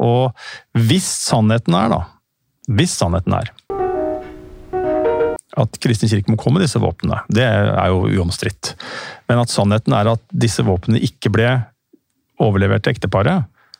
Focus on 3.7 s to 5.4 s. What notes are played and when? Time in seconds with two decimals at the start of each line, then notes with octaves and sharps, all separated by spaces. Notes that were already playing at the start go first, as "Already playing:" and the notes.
Already playing: G4 A4
3.79 F#4
3.94 D#4
4.73 F#4
4.84 D#4
4.94 F#4
5.05 A#4
5.20 A#4